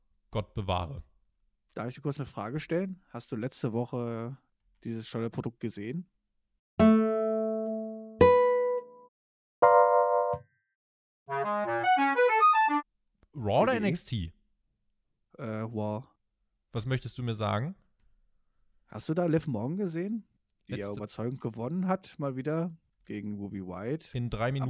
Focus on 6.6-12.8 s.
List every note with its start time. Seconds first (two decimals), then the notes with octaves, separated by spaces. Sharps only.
6.79 A3
8.21 B4
9.62 B4 D5 F5 A#5 C6
11.28 C#3
11.43 G#3
11.65 A#2
11.84 F#5
11.98 C#4
12.16 B4
12.28 A4
12.40 D#6
12.53 A5
12.68 D4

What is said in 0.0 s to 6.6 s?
Gott bewahre. Darf ich dir kurz eine Frage stellen? Hast du letzte Woche dieses tolle Produkt gesehen?